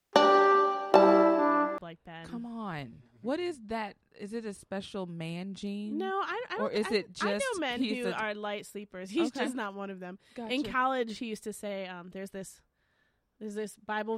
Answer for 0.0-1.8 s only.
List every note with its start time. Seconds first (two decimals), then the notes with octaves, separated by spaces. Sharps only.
0.16 D4 G4
0.94 G3 E4 A5
1.37 D4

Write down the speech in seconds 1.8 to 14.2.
like Ben. Come on. What is that? Is it a special man gene? No, I, I Or don't. is I- it I just know men who a- are light sleepers. He's Okay. just not one of them. Gotcha. In college, he used to say, um, "There's this, there's this Bible